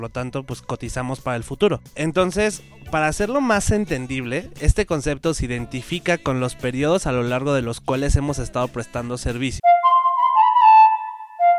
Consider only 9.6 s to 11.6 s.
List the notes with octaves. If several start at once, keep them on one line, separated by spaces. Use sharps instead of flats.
F5
C6
C6
B5
C6
A5
B5
B5
A5
F5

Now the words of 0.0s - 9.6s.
lo tanto pues cotizamos para el futuro. Entonces, para hacerlo más entendible, este concepto se identifica con los periodos a lo largo de los cuales hemos estado prestando servicios